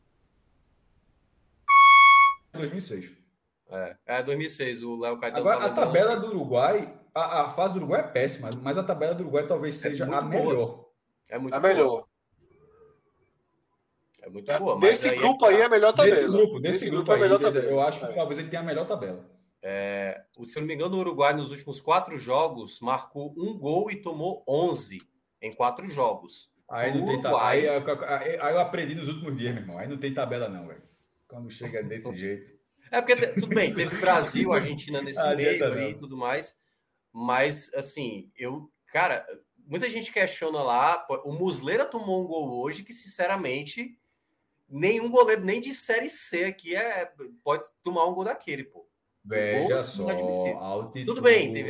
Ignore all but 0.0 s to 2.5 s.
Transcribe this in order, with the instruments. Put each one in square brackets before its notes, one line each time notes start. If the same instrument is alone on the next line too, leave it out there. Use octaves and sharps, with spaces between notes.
[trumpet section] C#6